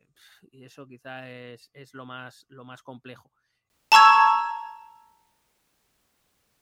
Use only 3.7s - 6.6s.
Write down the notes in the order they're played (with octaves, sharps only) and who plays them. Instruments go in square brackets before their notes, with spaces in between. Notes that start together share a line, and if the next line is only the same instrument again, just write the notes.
[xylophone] A5 A#5 C#6 E6 G#6